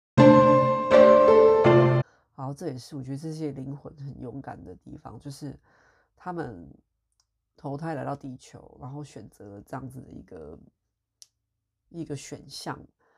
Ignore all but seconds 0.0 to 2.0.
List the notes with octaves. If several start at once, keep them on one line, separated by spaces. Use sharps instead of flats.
C3 A3 D4 C5
A3 D4 G4 C5 D5
A4
C3 A3 F4 C5 D5